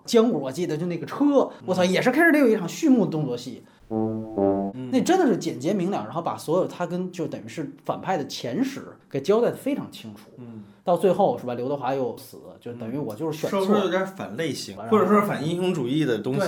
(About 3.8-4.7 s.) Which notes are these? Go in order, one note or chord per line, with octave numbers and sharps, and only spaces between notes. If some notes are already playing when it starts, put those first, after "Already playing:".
A2
G2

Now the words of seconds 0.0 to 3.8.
江武我记得就那个车，我操，也是开始得有一场序幕动作戏，